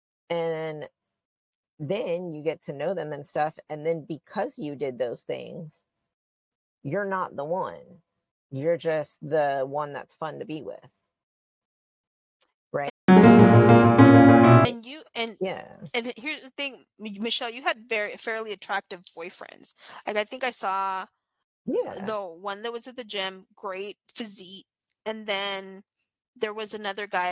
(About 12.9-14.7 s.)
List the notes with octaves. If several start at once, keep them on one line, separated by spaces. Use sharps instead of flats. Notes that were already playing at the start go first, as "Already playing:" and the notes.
F#3
G#3
A#2 A#3
A#2 G#3
A#2 G#3
A#2 A#3
A#2
A#2 C#4
A#2
A#2
B2 E4